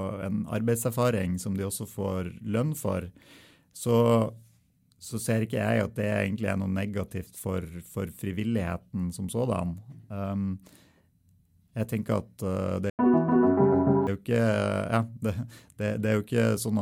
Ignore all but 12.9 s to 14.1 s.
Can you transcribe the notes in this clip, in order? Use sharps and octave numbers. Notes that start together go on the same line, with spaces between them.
B3 F#4
E3
B3 F#4
F#2
C#3 G3
F#2
C#3 G3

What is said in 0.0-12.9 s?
en arbeidserfaring som de også får lønn for, så, så, ser ikke jeg at det egentlig er noe negativt for, for frivilligheten som sådan. Um, jeg tenker at uh, det